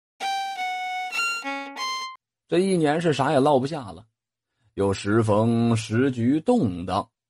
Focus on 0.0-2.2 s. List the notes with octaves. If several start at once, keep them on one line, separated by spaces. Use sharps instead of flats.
G5
F#5
F6
C#4
C6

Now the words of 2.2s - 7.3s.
这一年是啥也落不下了，又时逢时局动荡，